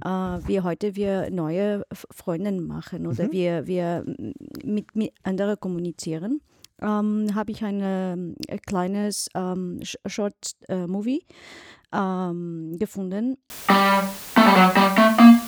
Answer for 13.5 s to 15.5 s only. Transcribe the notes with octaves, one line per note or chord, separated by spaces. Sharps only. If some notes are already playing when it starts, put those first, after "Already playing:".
G3
A3
G3
F#3
G3
A3
A#3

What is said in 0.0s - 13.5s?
äh, wie heute wir neue Freundinnen machen oder mhm. wir, wir mit, mit anderen kommunizieren. Ähm, habe ich ein äh, kleines ähm, Short äh, Movie ähm, gefunden.